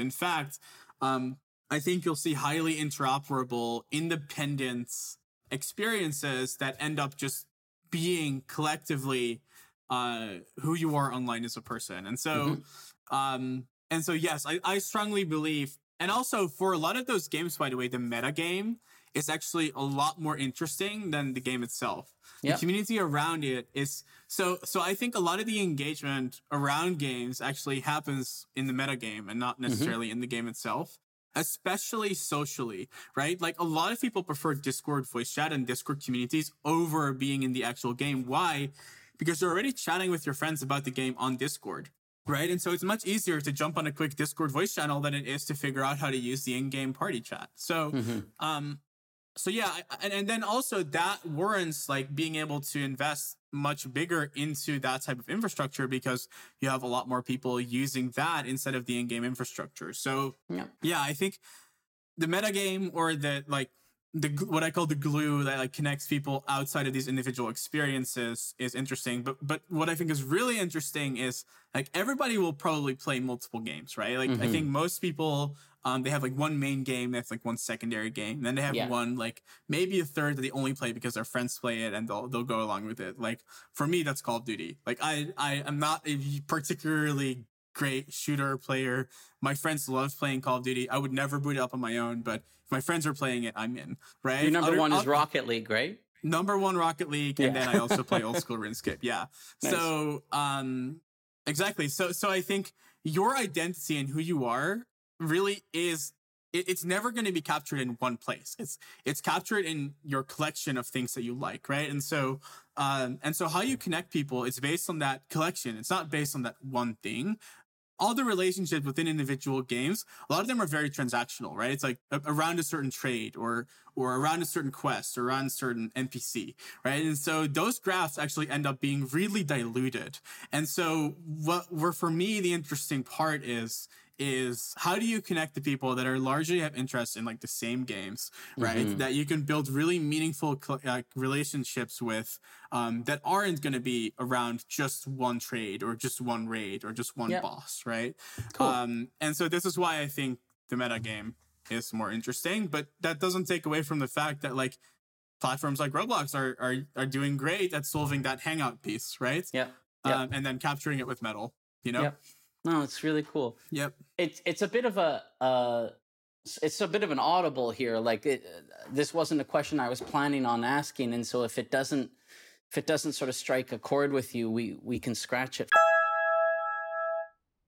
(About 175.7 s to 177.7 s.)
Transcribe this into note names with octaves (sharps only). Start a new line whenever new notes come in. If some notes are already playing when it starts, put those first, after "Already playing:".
E5 G#5 E6 G#6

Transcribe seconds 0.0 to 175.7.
In fact, um, I think you'll see highly interoperable, independent experiences that end up just being collectively uh, who you are online as a person. And so, mm-hmm. um, and so, yes, I, I strongly believe, and also for a lot of those games, by the way, the meta game is actually a lot more interesting than the game itself. Yep. The community around it is so, so I think a lot of the engagement around games actually happens in the meta game and not mm-hmm. necessarily mm-hmm. in the game itself especially socially, right? Like a lot of people prefer Discord voice chat and Discord communities over being in the actual game. Why? Because you're already chatting with your friends about the game on Discord. Right. And so it's much easier to jump on a quick Discord voice channel than it is to figure out how to use the in-game party chat. So, mm-hmm. um, so yeah, and, and then also that warrants like being able to invest much bigger into that type of infrastructure because you have a lot more people using that instead of the in-game infrastructure. So yeah, yeah I think the metagame or the like the what I call the glue that like connects people outside of these individual experiences is interesting. But but what I think is really interesting is like everybody will probably play multiple games, right? Like mm-hmm. I think most people um they have like one main game, that's like one secondary game, then they have yeah. one like maybe a third that they only play because their friends play it and they'll they'll go along with it. Like for me, that's Call of Duty. Like I I am not a particularly great shooter player. My friends love playing Call of Duty. I would never boot it up on my own, but if my friends are playing it, I'm in. Right? Your number Other, one is Rocket League, right? Number one Rocket League, and then I also play old school RuneScape. Yeah. Nice. So, um, exactly. So, so I think your identity and who you are really is it's never going to be captured in one place. It's it's captured in your collection of things that you like, right? And so um and so how you connect people is based on that collection. It's not based on that one thing all the relationships within individual games, a lot of them are very transactional, right? It's like around a certain trade or, or around a certain quest or around a certain NPC, right? And so those graphs actually end up being really diluted. And so what were for me, the interesting part is, is how do you connect the people that are largely have interest in like the same games, right? Mm-hmm. That you can build really meaningful uh, relationships with, um, that aren't going to be around just one trade or just one raid or just one yep. boss, right? Cool. Um, and so this is why I think the meta game is more interesting, but that doesn't take away from the fact that like platforms like Roblox are, are, are doing great at solving that hangout piece, right? Yeah. Yep. Um, and then capturing it with medal, you know? Yep. No, it's really cool. Yep. It's it's a bit of a uh, it's a bit of an audible here. Like it, this wasn't a question I was planning on asking, and so if it doesn't if it doesn't sort of strike a chord with you, we we can scratch it